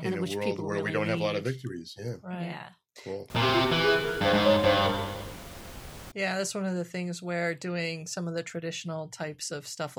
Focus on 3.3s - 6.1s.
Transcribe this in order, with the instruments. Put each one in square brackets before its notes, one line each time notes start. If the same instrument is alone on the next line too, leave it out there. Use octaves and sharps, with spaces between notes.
[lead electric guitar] A#2
[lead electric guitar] C3 [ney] G4
[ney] F4
G4
[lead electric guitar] E3
[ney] G#4
A#4
[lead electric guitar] G2 [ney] C5
[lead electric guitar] G#2
[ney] C#5
[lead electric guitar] G2 [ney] C5
[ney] A#4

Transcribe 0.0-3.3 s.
and In a which world where really we don't have a lot of victories. Yeah, Right. Yeah, cool.